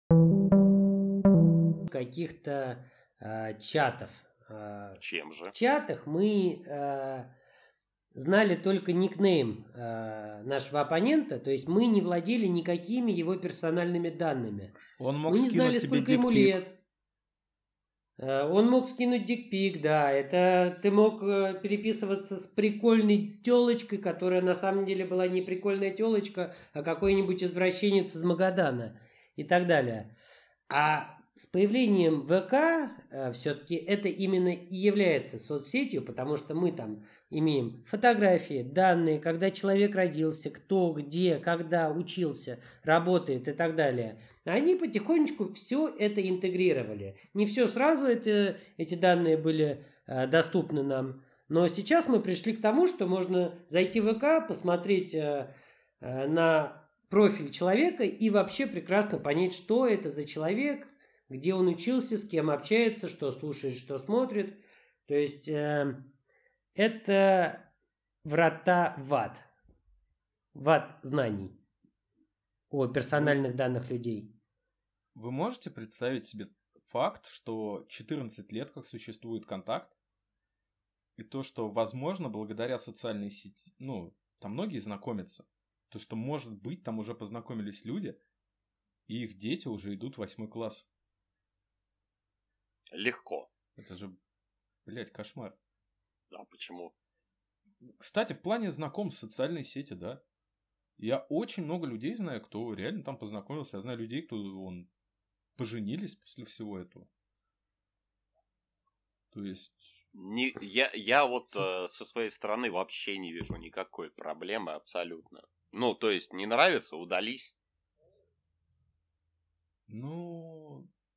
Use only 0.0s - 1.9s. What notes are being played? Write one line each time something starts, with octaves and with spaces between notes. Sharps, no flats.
E3
G3
G3
G3
E3